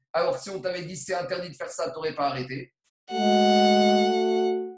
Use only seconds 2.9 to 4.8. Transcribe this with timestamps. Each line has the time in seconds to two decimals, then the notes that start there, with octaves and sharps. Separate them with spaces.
3.12 G#3 A3 F#4 F#5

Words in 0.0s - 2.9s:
Alors si on t'avait dit c'est interdit de faire ça, tu n'aurais pas arrêté.